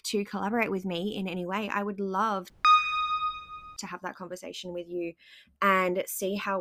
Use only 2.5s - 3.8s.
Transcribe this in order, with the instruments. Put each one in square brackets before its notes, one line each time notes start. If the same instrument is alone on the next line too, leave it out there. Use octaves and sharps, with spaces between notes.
[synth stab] D#6